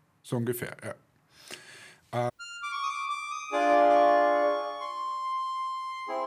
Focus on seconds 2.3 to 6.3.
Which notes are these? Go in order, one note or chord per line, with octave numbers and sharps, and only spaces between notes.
F6
D6
C#6
D#6
D6
D6
D#6
D4 F4 G#4 D6
D6
C#6
C6
C4 E4 G#4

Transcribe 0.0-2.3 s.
So ungefähr, ja.